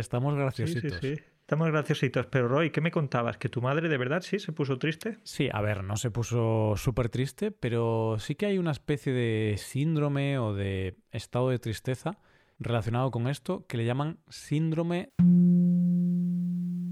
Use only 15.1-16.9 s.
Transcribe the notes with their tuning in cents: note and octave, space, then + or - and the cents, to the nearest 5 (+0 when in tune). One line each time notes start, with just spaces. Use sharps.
F3 +15